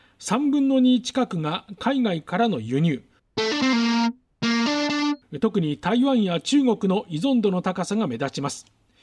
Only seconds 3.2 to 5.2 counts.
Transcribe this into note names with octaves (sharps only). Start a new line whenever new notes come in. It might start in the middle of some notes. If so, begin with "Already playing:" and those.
A3
D4
C4
A#3
A#3
D4
D4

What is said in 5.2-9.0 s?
特に台湾や中国の依存度の高さが目立ちます。